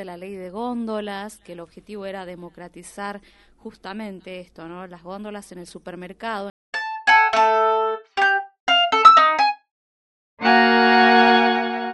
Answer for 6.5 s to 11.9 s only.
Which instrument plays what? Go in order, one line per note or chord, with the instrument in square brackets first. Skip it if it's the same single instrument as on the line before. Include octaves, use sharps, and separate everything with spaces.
[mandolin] A5
A4 F#5 G#5
A3 A4
G4 G6
F5
A4
E6
D#4
G#5
[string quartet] A#3 F#4 A#4 F5 F#5 G#5